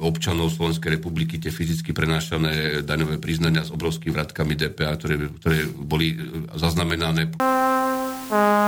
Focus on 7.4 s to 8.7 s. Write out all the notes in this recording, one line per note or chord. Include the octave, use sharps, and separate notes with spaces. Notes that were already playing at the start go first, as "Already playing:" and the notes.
Already playing: C4
G#3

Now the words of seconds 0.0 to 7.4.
občanov Slovenskej republiky tie fyzicky prenášané daňové priznania s obrovskými vratkami DPA, ktoré, ktoré boli e, zaznamenané